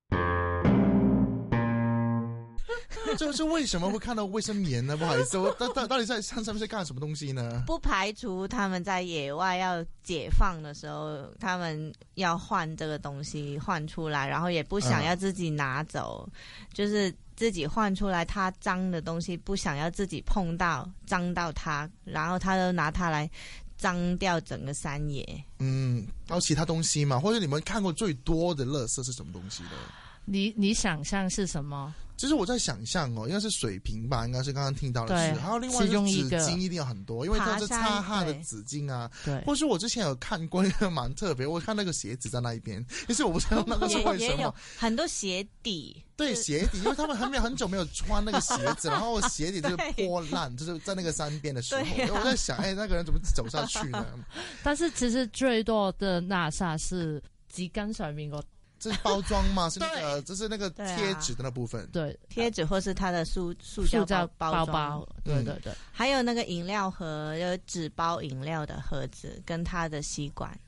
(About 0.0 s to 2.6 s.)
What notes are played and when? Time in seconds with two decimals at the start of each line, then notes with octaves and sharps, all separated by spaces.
0.12 F2
0.65 A#1 C3 G3 G#3
1.52 A#2